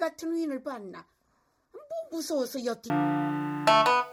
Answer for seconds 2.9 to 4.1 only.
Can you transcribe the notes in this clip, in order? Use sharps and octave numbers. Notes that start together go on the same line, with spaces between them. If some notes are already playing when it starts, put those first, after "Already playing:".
Already playing: D3 F3 A#3
A3
B3